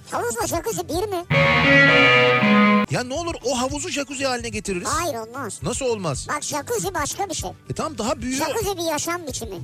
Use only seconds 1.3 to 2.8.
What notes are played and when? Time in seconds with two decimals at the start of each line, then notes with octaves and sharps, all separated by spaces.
1.31 D#2 C#5
1.64 C#4
1.88 B4 D#5
2.43 G#3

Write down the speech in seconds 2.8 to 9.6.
Ya ne olur o havuzu jacuzzi haline getiririz. Hayır olmaz. Nasıl olmaz? Bak jacuzzi başka bir şey. E tamam daha büyüğü. Jacuzzi bir yaşam biçimi.